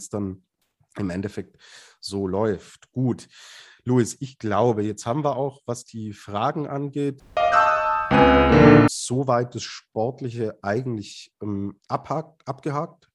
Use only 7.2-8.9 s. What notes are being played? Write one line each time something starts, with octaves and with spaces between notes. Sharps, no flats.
D#5 F5 D6
A5 C#6 D#6 E6 F#6 G6
C#2 C4 B4 G#5 F#6 D#7
A#1 D3 D#3 A#3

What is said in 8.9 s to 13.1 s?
soweit das Sportliche eigentlich ähm, abhakt, abgehakt,